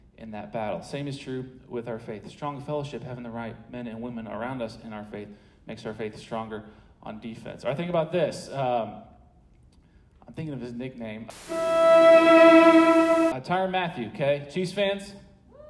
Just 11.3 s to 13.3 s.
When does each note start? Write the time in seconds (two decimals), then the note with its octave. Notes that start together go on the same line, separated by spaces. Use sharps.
11.52 E4 E5